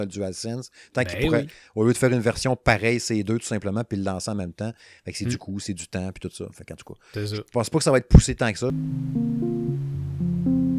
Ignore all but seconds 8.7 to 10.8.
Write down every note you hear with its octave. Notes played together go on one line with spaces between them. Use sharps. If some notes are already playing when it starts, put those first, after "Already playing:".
Already playing: D#3 C4
C3
A#3
F4
C#3
F2
F3
C4